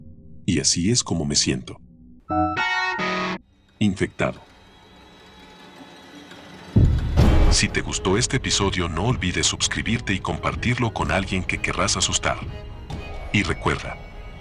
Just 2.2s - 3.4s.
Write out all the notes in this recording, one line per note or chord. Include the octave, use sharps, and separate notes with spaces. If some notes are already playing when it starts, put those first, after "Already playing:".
F2 D#4 F#5 E6
F#4 A5 A#5 F6 F#6
F#3 E4 D#5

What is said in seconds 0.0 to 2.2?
Y así es como me siento.